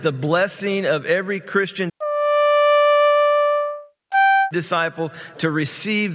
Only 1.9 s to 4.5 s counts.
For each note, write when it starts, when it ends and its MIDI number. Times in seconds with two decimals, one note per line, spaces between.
2.02 3.88 74
4.13 4.45 79